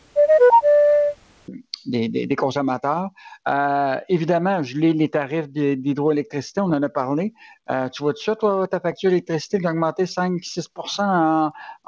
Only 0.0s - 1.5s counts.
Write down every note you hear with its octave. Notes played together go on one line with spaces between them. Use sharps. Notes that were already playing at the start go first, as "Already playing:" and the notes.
D5
D#5
B4
A#5
D5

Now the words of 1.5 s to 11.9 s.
des, consommateurs. Euh, évidemment, je lis les tarifs d'hydroélectricité, on en a parlé. Euh, tu vois tout ça, toi, ta facture d'électricité d'augmenter 5-6%